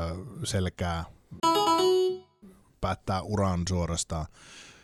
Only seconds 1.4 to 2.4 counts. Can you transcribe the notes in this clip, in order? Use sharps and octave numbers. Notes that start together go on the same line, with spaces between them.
E4
G#4
E4
F#4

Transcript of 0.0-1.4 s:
selkää,